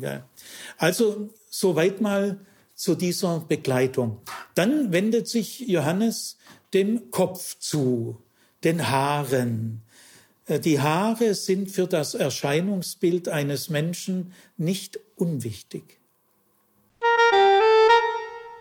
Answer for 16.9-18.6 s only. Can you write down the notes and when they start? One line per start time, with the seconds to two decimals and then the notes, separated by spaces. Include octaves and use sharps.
17.03 A#4
17.18 A#4
17.32 G4
17.60 A4
17.89 A#4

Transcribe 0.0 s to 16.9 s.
Gell? Also soweit mal zu dieser Begleitung. Dann wendet sich Johannes dem Kopf zu, den Haaren. Äh, die Haare sind für das Erscheinungsbild eines Menschen nicht unwichtig.